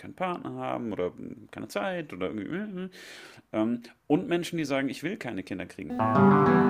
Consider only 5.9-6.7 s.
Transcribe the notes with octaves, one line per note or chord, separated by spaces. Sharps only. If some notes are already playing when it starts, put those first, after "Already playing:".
Already playing: B3
A2
C#3 G3
D3
E3 B3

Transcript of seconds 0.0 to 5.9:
keinen Partner haben oder keine Zeit oder irgendwie. Ähm, und Menschen, die sagen, ich will keine Kinder kriegen.